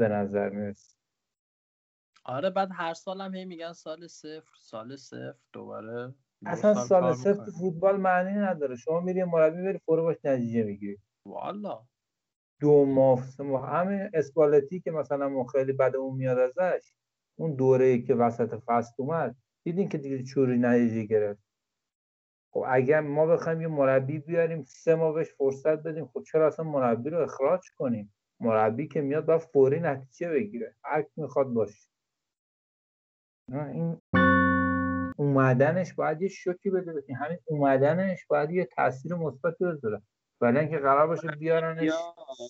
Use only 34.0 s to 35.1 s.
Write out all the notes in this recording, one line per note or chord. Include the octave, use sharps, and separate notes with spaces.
F#2 C4 C#6 F#6 A6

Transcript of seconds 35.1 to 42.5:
اومدنش باید یه شوکی بده بکنیم همین اومدنش باید یه تاثیر مثبت بذاره. ولی اینکه قرار باشه بیارنش.